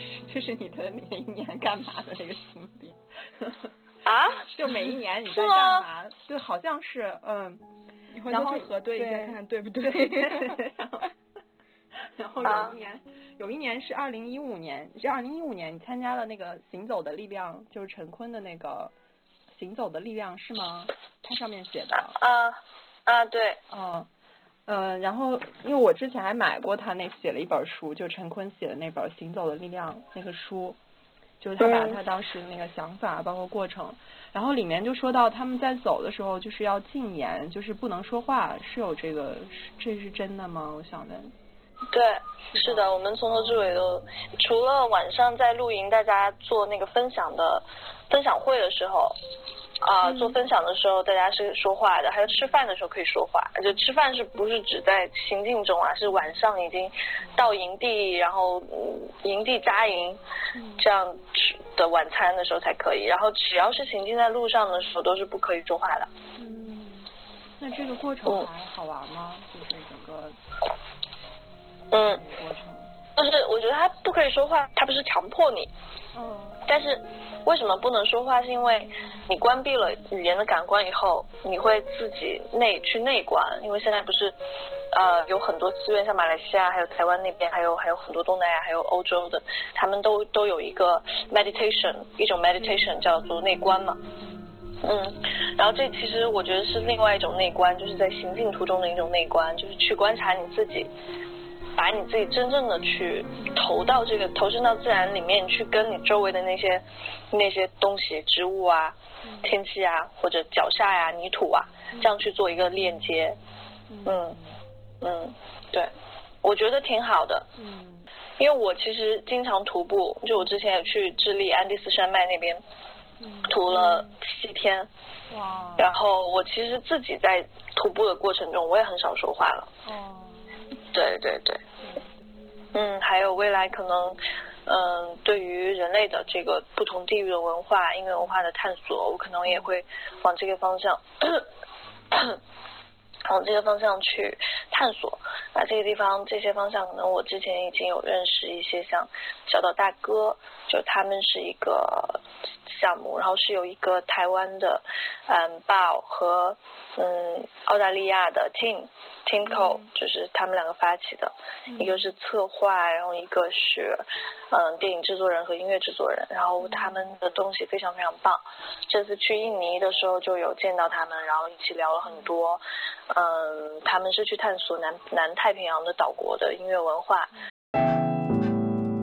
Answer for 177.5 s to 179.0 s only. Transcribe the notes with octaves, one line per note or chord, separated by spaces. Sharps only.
C#3 E3 B3 E5 G5
A2 G3 B3